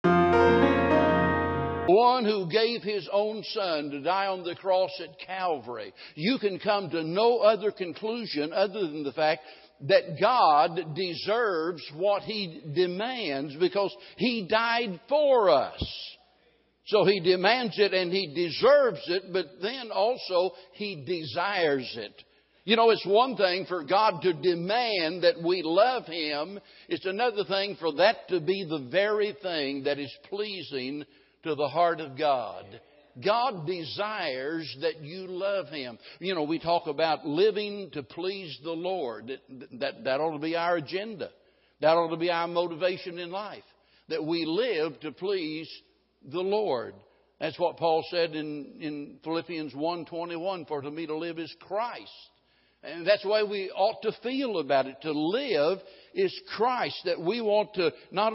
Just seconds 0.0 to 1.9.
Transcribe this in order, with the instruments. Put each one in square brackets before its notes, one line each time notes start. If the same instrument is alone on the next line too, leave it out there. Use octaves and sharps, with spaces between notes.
[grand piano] F2 F3 F4
F2
A#4
C5
C#3 A#3 A#4
C#4 C#5
F2
C#3 D#4 D#5
F2
C#3
C#3